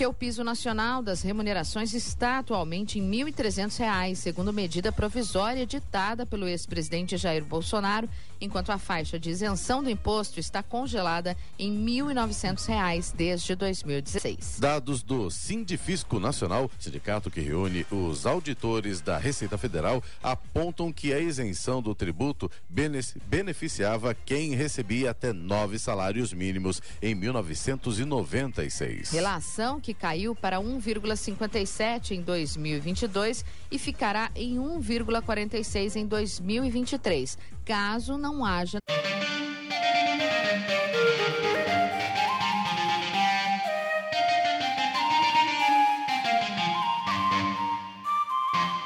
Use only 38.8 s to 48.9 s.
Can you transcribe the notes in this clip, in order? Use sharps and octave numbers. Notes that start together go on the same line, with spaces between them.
D#3 D5
G3 D5
D4
D4 G5
F5
D#4
D4
D4
C4 D#5
A#3
G#3
G3 D5
F3 A#4
D3
D#3 G#4
A#4
G#2 G#4
D#5
G2 F5
G5
G#2
G3 G#5
C6
G3 A#5
G#5
F3 A#5
G#5
F3
F3
F3
G3 G5
F5
D#5
D#4 F5
D#4
D4
C4 G5
C4 G#5
D4 C6
A#5
D#4
D4
D#4
D4
G#5
C4 G5
A#3 F5
G#3
F3 G#5
C6
A#5
G2 D6
C6
G2
A#5
D6
C6
D6
F2 C6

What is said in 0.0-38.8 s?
o piso nacional das remunerações está atualmente em R$ 1.300, segundo medida provisória ditada pelo ex-presidente Jair Bolsonaro, enquanto a faixa de isenção do imposto está congelada em R$ 1.900 desde 2016. Dados do Sindifisco Nacional, sindicato que reúne os auditores da Receita Federal, apontam que a isenção do tributo beneficiava quem recebia até nove salários mínimos em 1996. Relação que caiu para 1,57 em 2022 e ficará em 1,46 em 2023, caso não haja